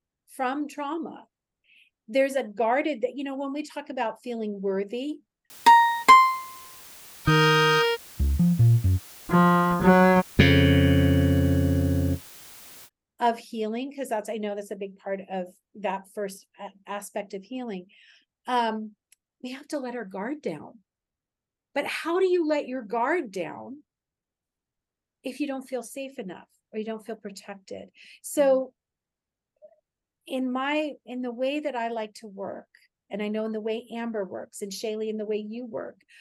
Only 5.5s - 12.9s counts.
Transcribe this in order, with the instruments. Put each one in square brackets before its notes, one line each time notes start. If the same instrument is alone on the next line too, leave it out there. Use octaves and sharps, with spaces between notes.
[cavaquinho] A#5
C6
[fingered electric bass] D#3 [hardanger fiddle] A#4 [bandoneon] D#6 G6
[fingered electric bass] C#2
F3
A#2
F#2
[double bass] F3
F#3
[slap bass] F2 C#3